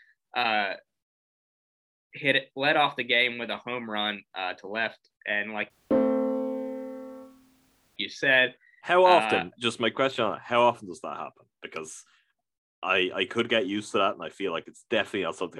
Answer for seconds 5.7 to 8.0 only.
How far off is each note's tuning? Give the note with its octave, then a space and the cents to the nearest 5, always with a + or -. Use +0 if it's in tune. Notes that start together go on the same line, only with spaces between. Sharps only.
A3 +25 C4 +0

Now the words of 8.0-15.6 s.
you said, how often? Uh, just my question on how often does that happen? Because I I could get used to that, and I feel like it's definitely not something